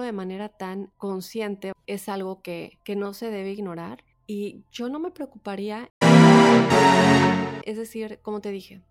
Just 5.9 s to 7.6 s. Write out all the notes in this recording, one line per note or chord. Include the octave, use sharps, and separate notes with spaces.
C3 E3 G3 A#3 B5
F#2 C#3 F#3 A3 A#5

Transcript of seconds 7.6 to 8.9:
es decir, como te dije,